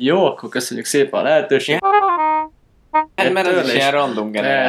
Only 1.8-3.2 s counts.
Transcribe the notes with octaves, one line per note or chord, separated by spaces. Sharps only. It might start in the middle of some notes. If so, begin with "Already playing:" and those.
G4
G#4
G4
F4
D#4
D#4